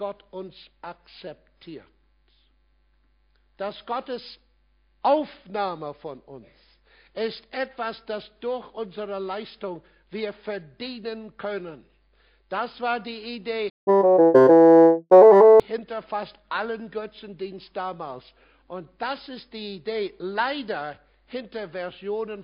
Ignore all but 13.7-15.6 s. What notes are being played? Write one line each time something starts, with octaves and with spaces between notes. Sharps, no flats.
G3
F#3
E3
C3
E3
F#3
A3
G3
A3